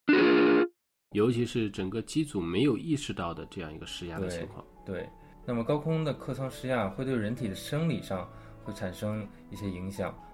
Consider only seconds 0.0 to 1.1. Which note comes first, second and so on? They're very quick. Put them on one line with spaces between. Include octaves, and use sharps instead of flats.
D4 F#4 G#4 F4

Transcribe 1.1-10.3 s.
尤其是整个机组没有意识到的这样一个失压的情况。对，那么高空的客舱失压会对人体的生理上会产生一些影响，